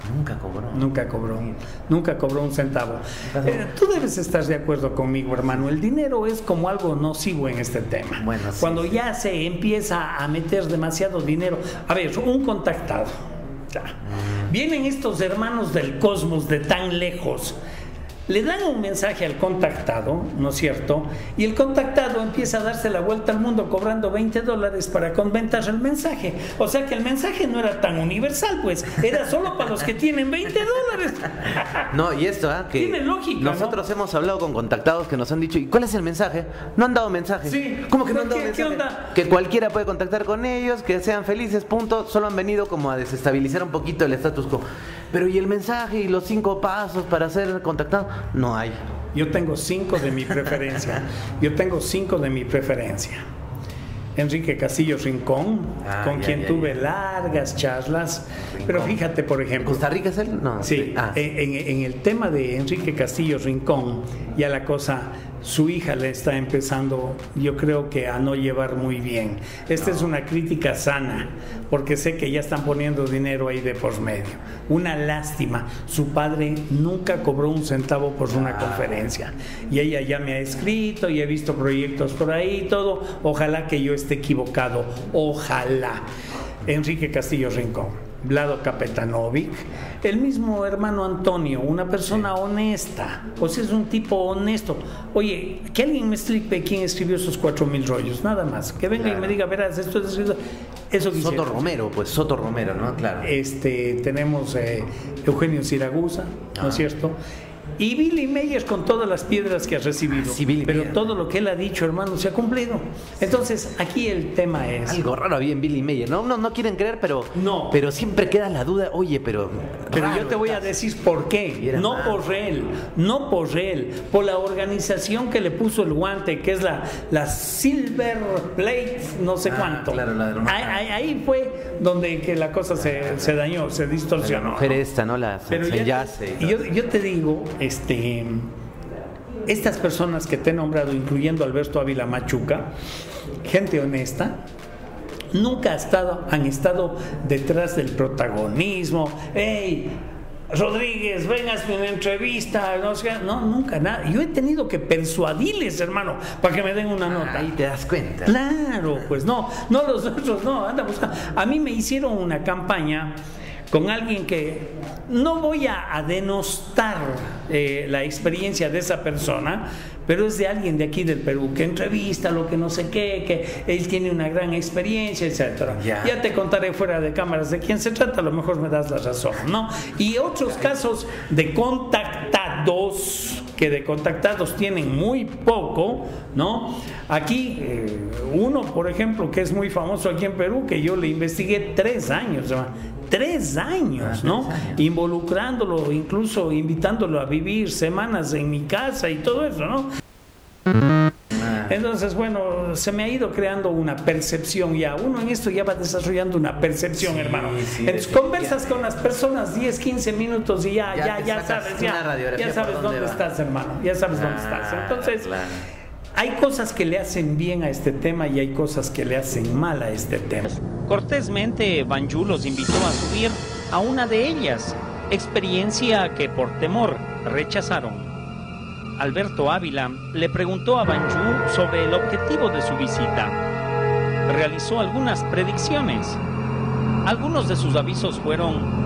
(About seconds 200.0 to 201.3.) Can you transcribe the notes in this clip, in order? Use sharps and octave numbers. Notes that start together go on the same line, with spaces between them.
F#3
A2
C#3
D#3